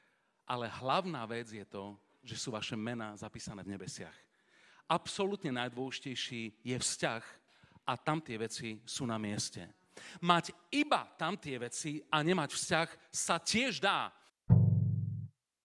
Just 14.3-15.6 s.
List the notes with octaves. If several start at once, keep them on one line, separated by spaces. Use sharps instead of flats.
G#2 B2 D3 F3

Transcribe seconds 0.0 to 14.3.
Ale hlavná vec je to, že sú vaše mená zapísané v nebesiach. Absolutne najdôležitejší je vzťah a tam tie veci sú na mieste. Mať iba tam tie veci a nemať vzťah sa tiež dá.